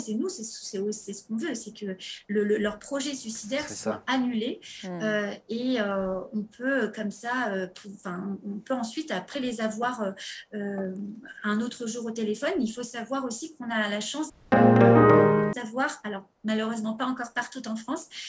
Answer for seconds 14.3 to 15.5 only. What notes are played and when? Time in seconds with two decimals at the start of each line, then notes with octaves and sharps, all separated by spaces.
14.52 A#2 G#3 C4
14.76 C4
14.81 G3 A#3
14.95 G#3 D#4
15.10 D#3 G3